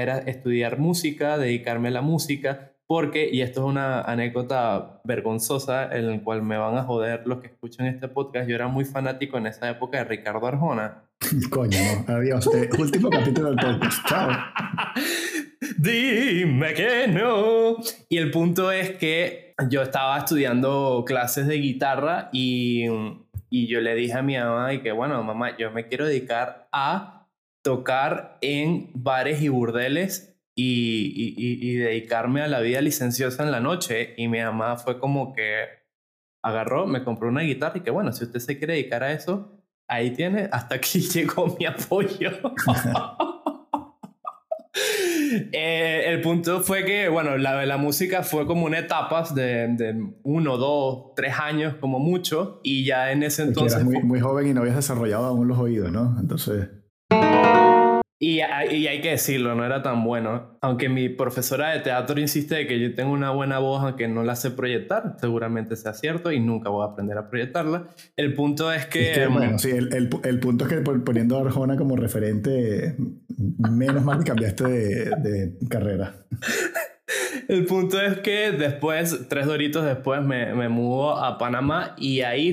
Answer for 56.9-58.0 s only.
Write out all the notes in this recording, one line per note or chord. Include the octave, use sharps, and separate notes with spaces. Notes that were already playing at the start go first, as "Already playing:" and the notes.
A3
D#4
B3
A#3
F#4